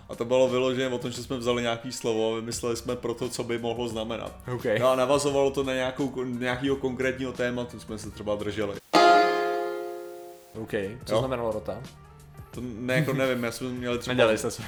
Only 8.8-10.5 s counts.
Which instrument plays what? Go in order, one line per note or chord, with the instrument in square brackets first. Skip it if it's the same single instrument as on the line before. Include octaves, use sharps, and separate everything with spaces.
[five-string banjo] F3 F4 G#4